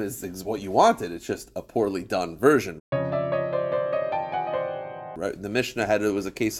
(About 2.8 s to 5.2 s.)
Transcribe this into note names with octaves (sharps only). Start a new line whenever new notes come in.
F2 C#3 F3 C#5 D#5
D5 E5
C#5 D#5
C5 D5
C5 D5
C#5 D#5
G5 A5
F#5 G#5
D#5
C5 D5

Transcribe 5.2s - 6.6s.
right? The Mishnah had it was a case